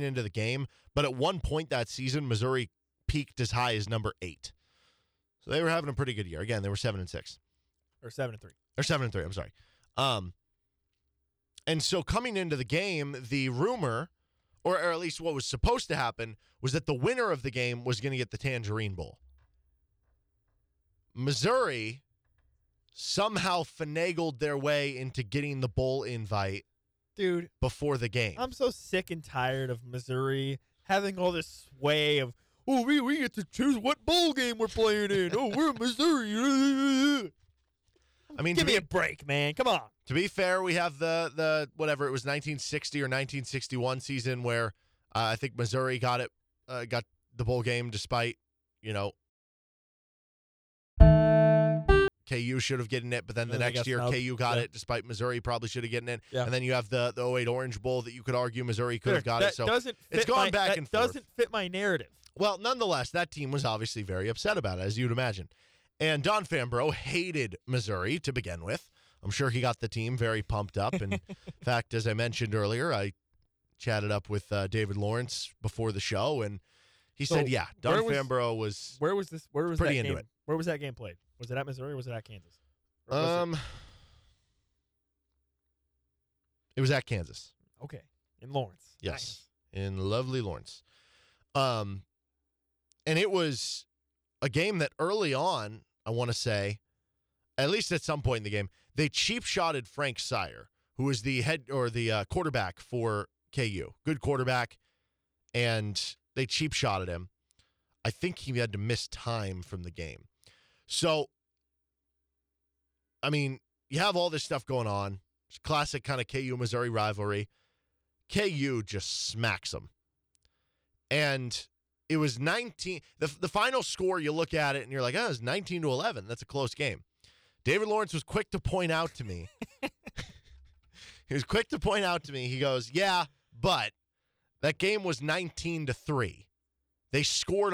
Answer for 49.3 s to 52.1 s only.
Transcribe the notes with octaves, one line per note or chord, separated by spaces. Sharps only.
D#3 A3
D3 G4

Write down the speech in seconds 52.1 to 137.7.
KU should have gotten it, but then the And they next year snubbed. KU got Yeah. it despite Missouri probably should have gotten it. Yeah. And then you have the the 08 Orange Bowl that you could argue Missouri could have got that it. So doesn't fit it's gone my, back that and forth. It doesn't fit my narrative. Well, nonetheless, that team was obviously very upset about it, as you'd imagine. And Don Fambrough hated Missouri to begin with. I'm sure he got the team very pumped up. And in fact, as I mentioned earlier, I chatted up with uh, David Lawrence before the show, and he So, said, "Yeah, Don was- Fambrough was Where was this? Where was Pretty that into game? it. Where was that game played? Was it at Missouri or was it at Kansas? Um, it was at Kansas." okay, in Lawrence. Yes, in lovely Lawrence. Um, and it was a game that early on, I want to say, at least at some point in the game, they cheap shotted Frank Seurer, who was the head or the uh, quarterback for KU. Good quarterback, and they cheap shot at him. I think he had to miss time from the game. So, I mean, you have all this stuff going on. It's classic kind of KU Missouri rivalry. KU just smacks them. And it was 19 the, the final score you look at it and you're like, "Oh, it's 19 to 11. That's a close game." David Lawrence was quick to point out to me. he was quick to point out to me. He goes, "Yeah, but that game was 19 to 3. They scored